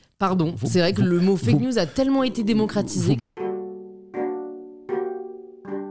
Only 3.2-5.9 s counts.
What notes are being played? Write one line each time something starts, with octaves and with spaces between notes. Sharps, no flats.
G3 A#3 F#4 A4
A#3 D4 F#4
A#3 F#4 G4
G3 D4 G4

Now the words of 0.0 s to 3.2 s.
Pardon, c'est vrai que vous- le mot fake vous- news a tellement été démocratisé vous-